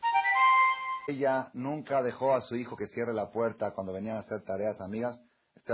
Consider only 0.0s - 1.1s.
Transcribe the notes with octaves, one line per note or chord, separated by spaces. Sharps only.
A#5
G5
B6
C6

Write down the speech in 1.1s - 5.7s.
ella nunca dejó a su hijo que cierre la puerta cuando venían a hacer tareas amigas, estoy